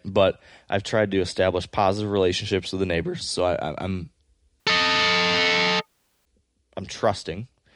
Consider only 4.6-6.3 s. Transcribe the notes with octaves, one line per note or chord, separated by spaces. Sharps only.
A4 D#5